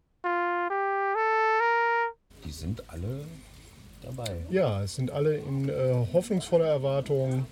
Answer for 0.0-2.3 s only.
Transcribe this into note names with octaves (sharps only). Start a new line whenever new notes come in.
F4
G4
A4
A#4